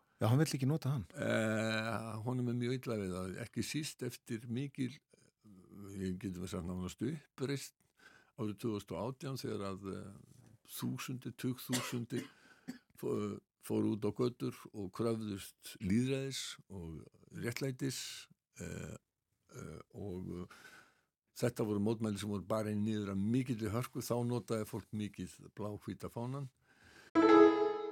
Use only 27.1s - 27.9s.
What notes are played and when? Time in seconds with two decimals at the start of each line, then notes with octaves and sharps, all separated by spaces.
27.15 E4
27.22 A4
27.29 G#4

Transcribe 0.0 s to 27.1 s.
Já, hann vill ekki nota hann. Uh, honum er mjög illa við það, ekki síst eftir mikil, eh, ég getum við sagt nánast uppreist árið 2018 þegar að þúsundir, tugþúsundir fó- fóru út á götur og kröfðust líðræðis og réttlætis uh, uh, og uh, þetta voru mótmæli sem voru bara einn niður að mikilli hörku, þá notaði fólk mikið bláhvíta fánan